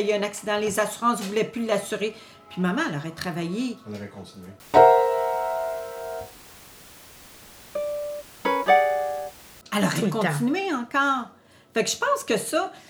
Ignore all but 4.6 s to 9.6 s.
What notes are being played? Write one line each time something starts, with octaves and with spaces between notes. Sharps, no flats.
A#4 C5 E5 F#5 A#5
D5
C#4 A#4 B4
G4 G#4 D5 F#5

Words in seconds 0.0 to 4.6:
y ait un accident. Les assurances ne voulaient plus l'assurer. Puis maman, elle aurait travaillé On aurait continué.